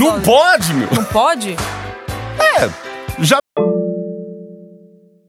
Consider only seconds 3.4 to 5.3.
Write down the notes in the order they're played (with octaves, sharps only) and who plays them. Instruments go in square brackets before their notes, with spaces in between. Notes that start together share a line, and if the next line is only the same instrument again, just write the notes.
[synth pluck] F3 F#3 G#3 F4 A4 D5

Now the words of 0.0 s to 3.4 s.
Não sozinho. pode, meu. Não pode? É, já